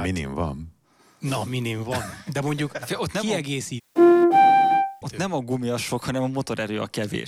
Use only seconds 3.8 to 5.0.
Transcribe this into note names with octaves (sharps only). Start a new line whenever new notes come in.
F4
G5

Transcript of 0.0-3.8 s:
Ha minim van. Na, minim van. De mondjuk ott nem kiegészítő.